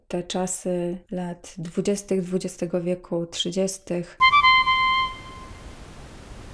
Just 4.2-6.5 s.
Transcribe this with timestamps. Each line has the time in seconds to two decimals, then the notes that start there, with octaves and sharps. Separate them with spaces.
4.21 C6
4.32 D6
4.42 C6
4.66 C6